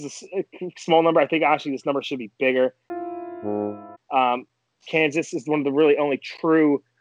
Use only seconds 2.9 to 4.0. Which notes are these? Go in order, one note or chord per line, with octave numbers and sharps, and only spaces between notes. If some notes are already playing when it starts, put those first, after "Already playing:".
Already playing: E4 F4
G#2